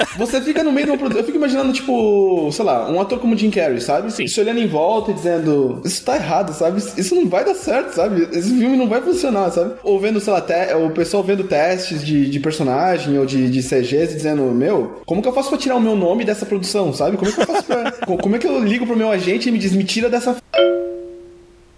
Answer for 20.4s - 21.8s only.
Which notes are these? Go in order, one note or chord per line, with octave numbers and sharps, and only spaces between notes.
F4 C#5 E5